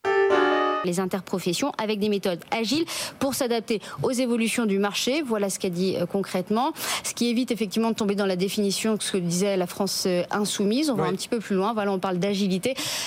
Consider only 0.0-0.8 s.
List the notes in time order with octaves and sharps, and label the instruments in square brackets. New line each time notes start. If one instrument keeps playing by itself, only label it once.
[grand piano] G4 [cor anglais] A4
[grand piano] D4 F#4 G#4 [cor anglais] F4
[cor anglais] D#5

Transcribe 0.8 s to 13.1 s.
les interprofessions, avec des méthodes agiles pour s'adapter aux évolutions du marché. Voilà ce qu'a dit euh, concrètement. Ce qui évite effectivement de tomber dans la définition que ce que disait la France euh, insoumise. On va un petit peu plus loin. Voilà, on parle d'agilité.